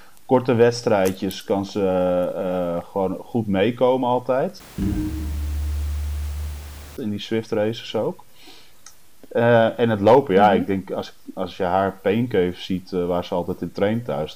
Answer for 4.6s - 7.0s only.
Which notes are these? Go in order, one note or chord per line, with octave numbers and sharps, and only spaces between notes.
D2 D#4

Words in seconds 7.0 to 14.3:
In die Swift races ook. Eh, en het lopen, ja, Mhm. ik denk als, als je haar paincave ziet eh, waar ze altijd in traint thuis,